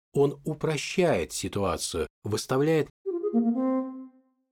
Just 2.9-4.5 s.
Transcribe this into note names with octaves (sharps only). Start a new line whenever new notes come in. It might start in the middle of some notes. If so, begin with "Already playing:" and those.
G4
F4
G#4
A#3
A#3
C4